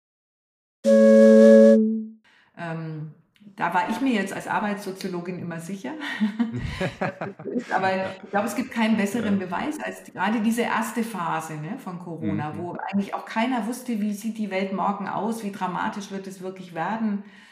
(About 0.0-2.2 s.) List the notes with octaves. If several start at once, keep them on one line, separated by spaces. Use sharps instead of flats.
A3 C#5